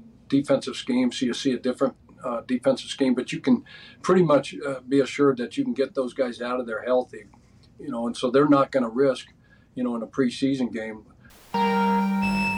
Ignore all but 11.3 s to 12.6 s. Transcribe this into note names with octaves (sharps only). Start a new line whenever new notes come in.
G3 A#4 G5 A#5
G#1 E7